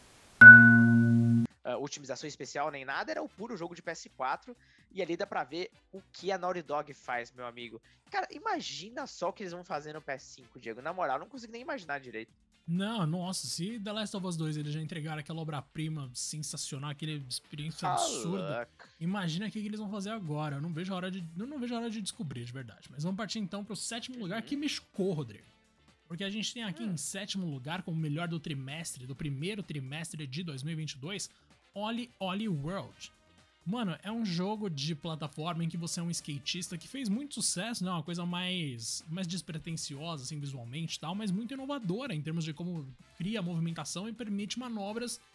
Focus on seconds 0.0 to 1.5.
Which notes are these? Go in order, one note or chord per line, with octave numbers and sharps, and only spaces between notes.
A#2 F#6